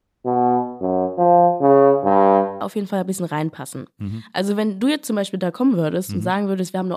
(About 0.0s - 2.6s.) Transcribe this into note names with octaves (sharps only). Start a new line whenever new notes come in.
B2
F#2
F3
C#3
G2